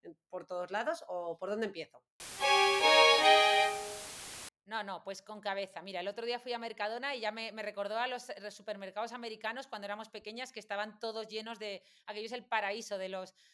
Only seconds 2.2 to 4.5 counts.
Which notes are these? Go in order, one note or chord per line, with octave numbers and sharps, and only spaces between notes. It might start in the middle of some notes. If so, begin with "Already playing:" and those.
G4 C#5 G#5
D#4 A#4 C#5 G#5
G#4 D#5 G5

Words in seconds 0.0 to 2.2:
por todos lados o por dónde empiezo?